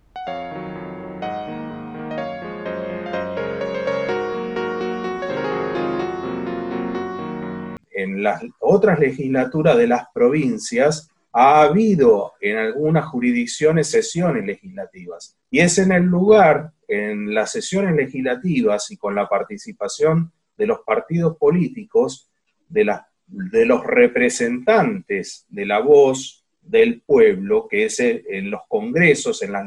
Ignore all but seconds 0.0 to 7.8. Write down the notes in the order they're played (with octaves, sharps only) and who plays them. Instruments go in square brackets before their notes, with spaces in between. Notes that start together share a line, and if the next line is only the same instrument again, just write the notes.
[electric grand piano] F#5
F2 C#5 F5
D#3 F#3
F2
D#3 F#3
G#2 D#5 F#5
D#3 A#3
G#2
D#3 A#3
D#5
F#2 C#5 F5
F3 G#3
F#2 C5 D#5
F3 G#3
F5
F#2 C5 D#5
C#3 G#3 A#4 C#5
F#2 C#5
C5
C#3 G#3 A#4 C#5
G#2 F#4 A#4
F#3 A#3
G#2 F#4 A#4
F#3 A#3 F#4
F2 F#4
C#5
C3 D#3 G#3 C5
A#4
G#4
F2 F#4
C3 D#3 G#3 F4 G#4
F2 F#4
C3 F#3 A#3
F2 F4
C3 F#3 A#3 F#4
F#2 F#4
D#3 F#3 A#3
F#2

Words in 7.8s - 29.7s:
En las otras legislaturas de las provincias ha habido en algunas jurisdicciones sesiones legislativas. Y es en el lugar en las sesiones legislativas y con la participación de los partidos políticos, de, de los representantes de la voz del pueblo, que es en los congresos, en las